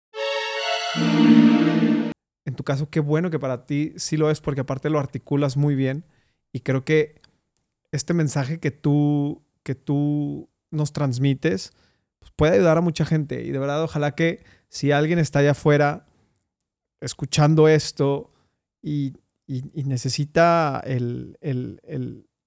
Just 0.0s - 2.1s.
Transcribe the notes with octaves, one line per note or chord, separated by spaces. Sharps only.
A4 C#5 A#5
E5 F5 F#6
E3 A3 A#3 D4 D#4